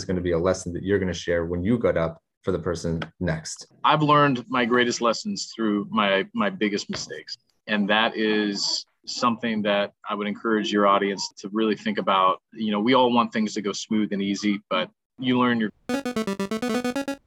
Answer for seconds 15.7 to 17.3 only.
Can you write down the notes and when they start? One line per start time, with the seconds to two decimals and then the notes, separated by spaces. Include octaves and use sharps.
15.89 B3
15.94 C#4
16.05 B3
16.16 A3
16.27 G3
16.39 G3
16.51 A3
16.62 B3
16.69 A3
16.74 B3
16.85 B3
16.96 C#4
17.07 C#4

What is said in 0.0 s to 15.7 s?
going to be a lesson that you're going to share when you got up for the person next. I've learned my greatest lessons through my my biggest mistakes. And that is something that I would encourage your audience to really think about. You know, we all want things to go smooth and easy, but you learn your